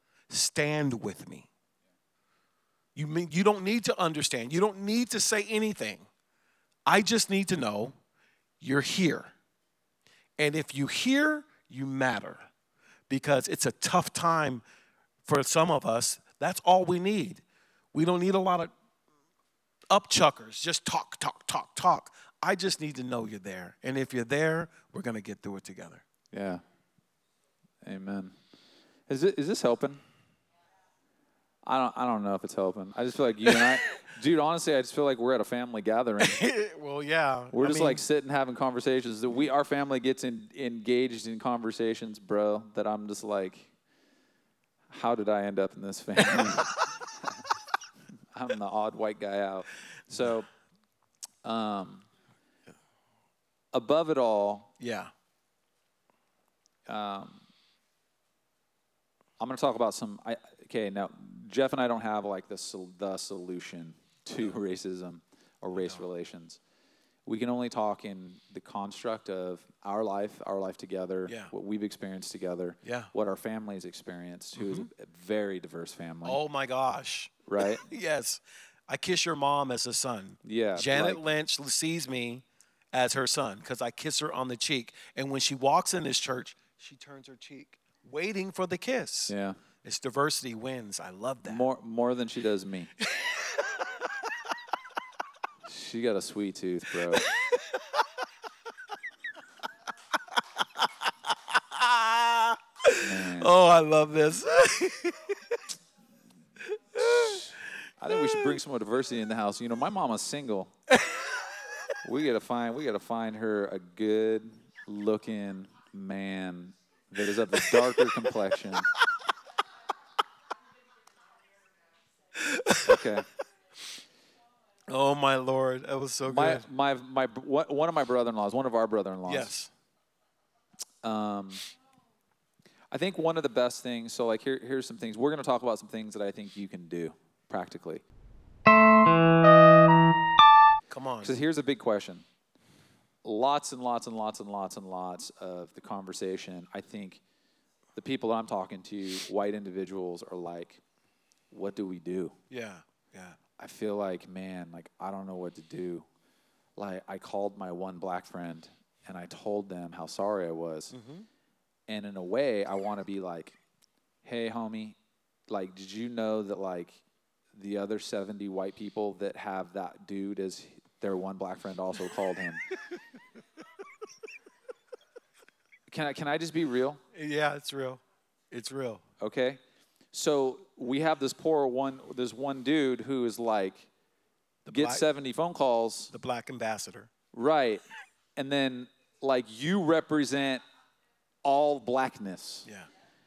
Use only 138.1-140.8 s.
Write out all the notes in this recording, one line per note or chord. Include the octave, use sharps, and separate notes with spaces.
A3 E5 C6
E3
D#5
A#5
A5 D6